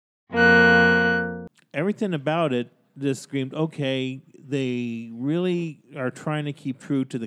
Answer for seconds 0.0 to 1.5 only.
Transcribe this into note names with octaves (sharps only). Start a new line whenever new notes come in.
F2 A#3 F#6